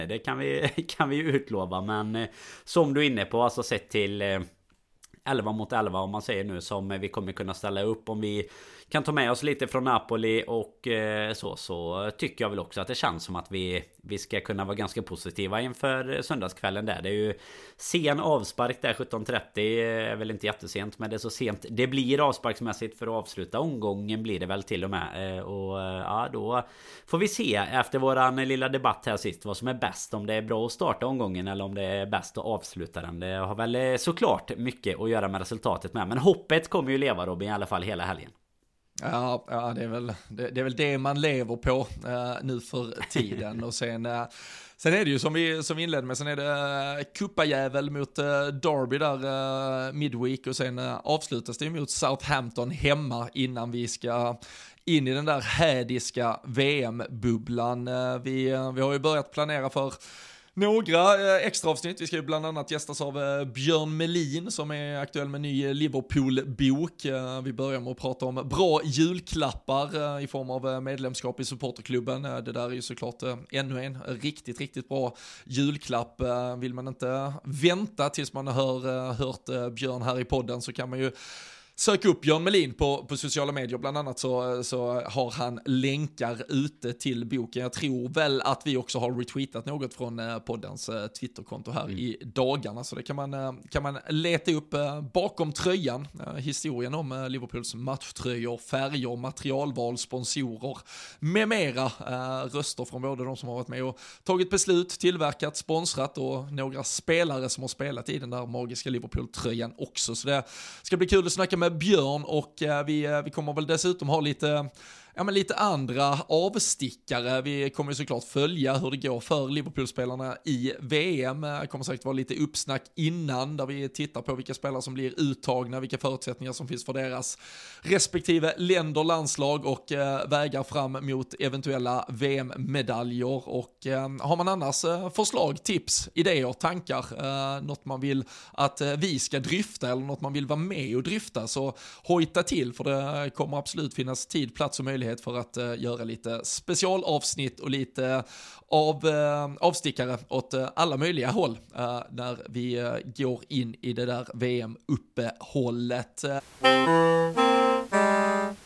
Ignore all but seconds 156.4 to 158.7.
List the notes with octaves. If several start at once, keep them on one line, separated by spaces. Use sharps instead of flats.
C3 C4
E3
A#3 C4
G3 G#3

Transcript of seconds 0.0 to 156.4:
Det kan vi, kan vi ju utlova. Men som du är inne på, alltså sett till 11 mot 11 om man säger nu som vi kommer kunna ställa upp om vi kan ta med oss lite från Napoli och eh, så så tycker jag väl också att det känns som att vi vi ska kunna vara ganska positiva inför söndagskvällen där. Det är ju sen avspark där 17.30 är eh, väl inte jättesent men det är så sent det blir avsparksmässigt för att avsluta omgången blir det väl till och med. Eh, och ja då får vi se efter våran lilla debatt här sist vad som är bäst. Om det är bra att starta omgången eller om det är bäst att avsluta den. Det har väl såklart mycket att göra med resultatet med. Men hoppet kommer ju leva Robin i alla fall hela helgen. Ja, ja det, är väl, det, det, är väl det man lever på uh, nu för tiden. Och sen, uh, sen är det ju som vi, som vi inledde med, sen är det uh, kuppajävel mot uh, Derby där uh, midweek och sen uh, avslutas det mot Southampton hemma innan vi ska in i den där hädiska VM-bubblan. Vi, vi har ju börjat planera för några eh, extra avsnitt. Vi ska ju bland annat gästas av eh, Björn Melin som är aktuell med en ny eh, Liverpool-bok. Vi börjar med att prata om bra julklappar i form av medlemskap i supporterklubben. Det där är ju såklart ännu en riktigt, riktigt bra julklapp. Vill man inte vänta tills man har hört Björn här i podden så kan man ju Sök upp Björn Melin på, på sociala medier, bland annat så, så har han länkar ute till boken. Jag tror väl att vi också har retweetat något från eh, poddens eh, Twitterkonto här mm. i dagarna, så det kan man, eh, kan man leta upp bakom tröjan. Historien om Liverpools matchtröjor, färger, materialval, sponsorer med mera. Röster från både de som har varit med och tagit beslut, tillverkat, sponsrat och några spelare som har spelat i den där magiska Liverpool-tröjan också. Så det ska bli kul att snacka med Björn och eh, vi, eh, vi kommer väl dessutom ha lite ja, men lite andra avstickare. Vi kommer såklart följa hur det går för Liverpool-spelarna i VM. Det kommer säkert vara lite uppsnack innan där vi tittar på vilka spelare som blir uttagna, vilka förutsättningar som finns för deras respektive länder, landslag och eh, vägar fram mot eventuella VM-medaljer. Och eh, har man annars eh, förslag, tips, idéer, tankar, eh, något man vill att eh, vi ska dryfta eller något man vill vara med och dryfta så hojta till för det kommer absolut finnas tid, plats och möjlighet möjlighet för att eh, göra lite specialavsnitt och lite av, eh, avstickare åt eh, alla möjliga håll när vi går in i det där VM-uppehållet.